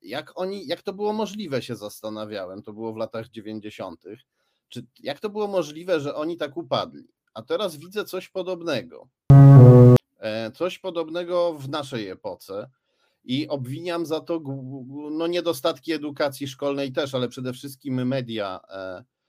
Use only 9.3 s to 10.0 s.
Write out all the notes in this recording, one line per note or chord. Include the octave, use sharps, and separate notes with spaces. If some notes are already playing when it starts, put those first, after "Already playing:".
Already playing: C#3
B2